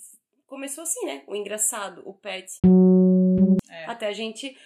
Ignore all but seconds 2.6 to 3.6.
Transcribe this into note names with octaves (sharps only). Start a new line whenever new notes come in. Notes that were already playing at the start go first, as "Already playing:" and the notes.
F#3
G3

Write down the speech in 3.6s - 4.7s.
É. Até a gente.